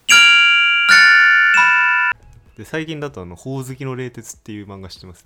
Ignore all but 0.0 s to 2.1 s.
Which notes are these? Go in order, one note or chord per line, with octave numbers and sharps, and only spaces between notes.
F6 G#6 D7 F7 F#7
F6 F#6 A6 C#7
B5 E7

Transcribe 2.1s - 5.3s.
で最近だとあの「ほおずきの冷徹」っていう漫画知ってます？